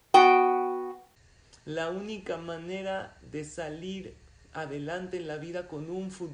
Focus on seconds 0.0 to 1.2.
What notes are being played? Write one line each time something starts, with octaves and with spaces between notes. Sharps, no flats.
B3 F#4 G5